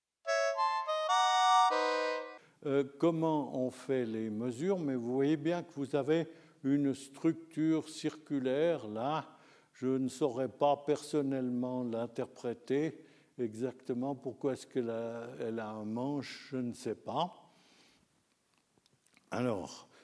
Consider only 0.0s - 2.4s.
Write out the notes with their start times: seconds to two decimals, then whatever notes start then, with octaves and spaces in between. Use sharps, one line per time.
0.27 C#5 E5
0.57 A5 C6
0.88 D#5
1.09 F#5 A#5 D6
1.70 D#4 B4 C5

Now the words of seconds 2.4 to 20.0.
euh, comment on fait les mesures, mais vous voyez bien que vous avez une structure circulaire là. Je ne saurais pas personnellement l'interpréter exactement. Pourquoi est-ce qu'elle a, a un manche? Je ne sais pas. Alors,